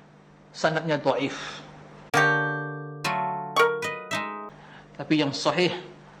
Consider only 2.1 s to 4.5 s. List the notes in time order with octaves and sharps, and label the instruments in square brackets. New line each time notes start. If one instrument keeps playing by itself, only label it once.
[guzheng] D3 A#4 C#5 [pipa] A#3 G4
[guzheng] F#3 A3 F4
[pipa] A#4 C#6
[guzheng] B4 D#5
G#3 D#4 E5